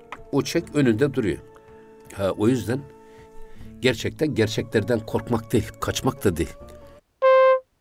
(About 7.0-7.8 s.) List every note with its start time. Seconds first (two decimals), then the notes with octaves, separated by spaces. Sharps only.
7.23 C5